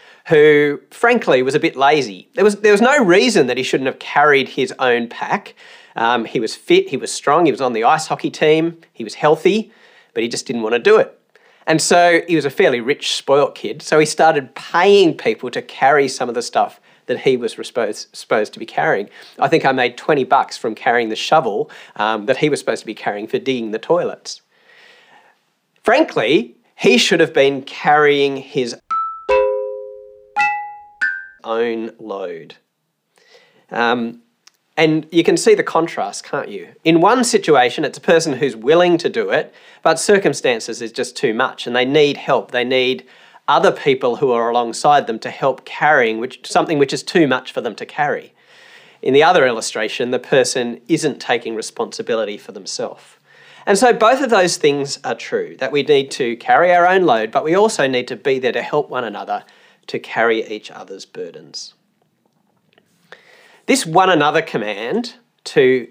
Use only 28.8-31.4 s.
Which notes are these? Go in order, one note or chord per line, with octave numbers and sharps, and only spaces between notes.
E6
G#4 C5 B5 C#7 E7
G#5 F6 B6 E7
F#6 G6 A6